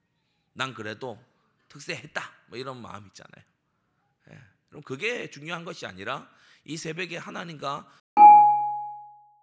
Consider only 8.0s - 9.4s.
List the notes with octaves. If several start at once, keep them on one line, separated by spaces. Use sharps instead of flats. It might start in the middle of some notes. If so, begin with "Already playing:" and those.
G#5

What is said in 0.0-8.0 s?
난 그래도 특세했다. 뭐 이런 마음 있잖아요. 예. 그럼 그게 중요한 것이 아니라 이 새벽에 하나님과